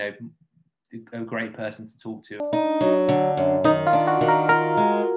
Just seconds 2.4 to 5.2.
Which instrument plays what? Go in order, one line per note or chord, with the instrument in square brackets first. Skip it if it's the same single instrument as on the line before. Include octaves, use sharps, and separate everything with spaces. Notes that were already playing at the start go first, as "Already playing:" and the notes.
Already playing: [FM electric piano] D4
[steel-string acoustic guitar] D#4
F#3
D3
F#2
[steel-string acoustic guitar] D#3 [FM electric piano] D#4
[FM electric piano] F4
[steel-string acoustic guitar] D4
[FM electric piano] F#4
[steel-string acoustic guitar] D#3
[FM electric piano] A#4
[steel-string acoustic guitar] F4 [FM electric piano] A#4
[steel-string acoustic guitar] G#3